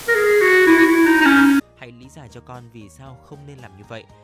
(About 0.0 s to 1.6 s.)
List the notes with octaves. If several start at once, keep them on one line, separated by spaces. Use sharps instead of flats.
A#4
G#4
F#4
E4
F#4
E4
D#4
D#4
C#4